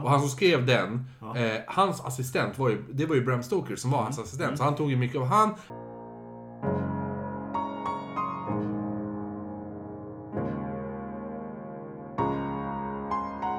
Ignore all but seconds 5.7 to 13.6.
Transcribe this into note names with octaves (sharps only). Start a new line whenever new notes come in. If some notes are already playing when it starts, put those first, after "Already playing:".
Already playing: A#1 A#2 A#5
F#1 F#2 C#3 G#3
A#5 C#6
A#5 C#6
C6 D#6
A#1 G#2 D#3 G#3
D#2 C#3 F3 G#3
C#2 C#3 F3 G#3 A#5 C#6
G#5 C6
F#5 A#5